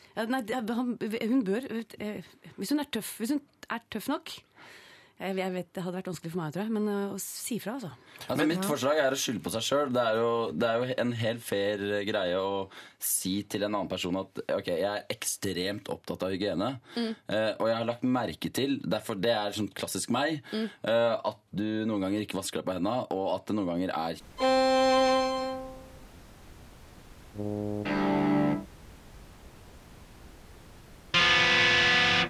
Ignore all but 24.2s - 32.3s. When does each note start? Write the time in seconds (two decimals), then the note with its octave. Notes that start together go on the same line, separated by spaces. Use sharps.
24.39 C4 C6
27.35 G#2
27.86 D2 G3 D4 E4
31.15 F3 B3